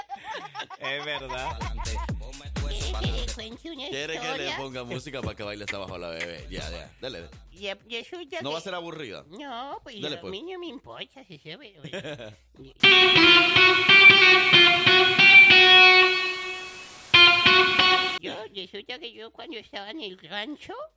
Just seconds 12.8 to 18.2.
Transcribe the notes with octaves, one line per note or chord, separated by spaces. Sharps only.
G4
F#4
E4
F4
F#4
G4
G4
F#4
F4
F#4
G4
F#4
F4
F#4
F#4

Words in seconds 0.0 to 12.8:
Es verdad. ¿Quiere que le ponga música para que baile hasta abajo la bebé. Ya, ya, dale. No que- va a ser aburrida. No, pues Dale, pues. a mí no me importa, si se ve. oye.